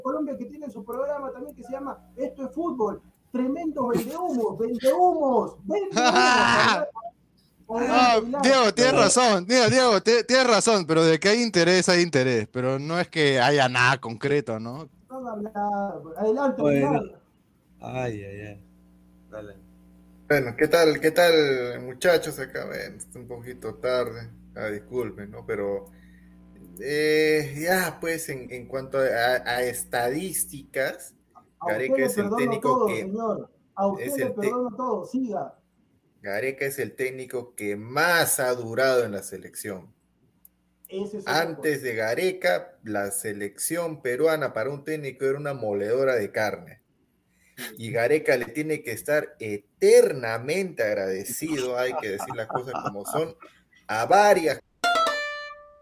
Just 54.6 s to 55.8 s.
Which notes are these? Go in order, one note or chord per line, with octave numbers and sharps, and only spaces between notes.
F5
E5
D5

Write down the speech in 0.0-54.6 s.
Colombia que tienen su programa también que se llama Esto es Fútbol. Tremendo vendehumos, vendehumos, vendehumos. Ah, Diego, tienes razón, Diego, Diego, tienes razón, pero de que hay interés, hay interés, pero no es que haya nada concreto, ¿no? Adelante, Bueno. Ay, ay, ay. Dale. Bueno, ¿qué tal, qué tal, muchachos? Acá, ven, está un poquito tarde, ah, disculpen, ¿no? Pero eh, ya, pues, en, en cuanto a, a estadísticas, Gareca es el técnico todo, que señor. A usted es le el te- perdono todo. Siga. Gareca es el técnico que más ha durado en la selección. Ese es otra Antes de Gareca, la selección peruana para un técnico era una moledora de carne. Y Gareca le tiene que estar eternamente agradecido, hay que decir las cosas como son, a varias